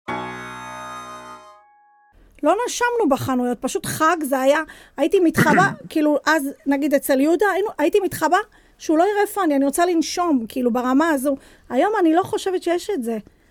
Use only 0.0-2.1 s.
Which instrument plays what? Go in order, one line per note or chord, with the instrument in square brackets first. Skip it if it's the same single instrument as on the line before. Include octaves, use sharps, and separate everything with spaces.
[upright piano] B1 [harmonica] D#5 C6 D#6 [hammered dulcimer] G#5 C#6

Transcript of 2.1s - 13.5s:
לא נשמנו בחנויות, פשוט חג זה היה, הייתי מתחבא, כאילו, אז נגיד אצל יהודה, היינו, הייתי מתחבא, שהוא לא יראה איפה אני, רוצה לנשום, כאילו, ברמה הזו. היום אני לא חושבת שיש את זה.